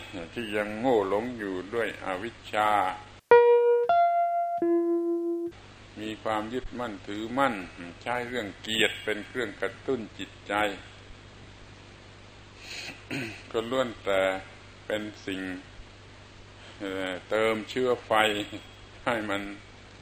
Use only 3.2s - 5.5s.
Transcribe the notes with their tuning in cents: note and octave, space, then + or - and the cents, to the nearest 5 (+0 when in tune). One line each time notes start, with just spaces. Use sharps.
A#4 +40
F5 -20
F4 -45